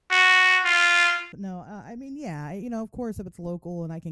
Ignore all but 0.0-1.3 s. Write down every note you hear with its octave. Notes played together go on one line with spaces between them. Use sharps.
F#4
F4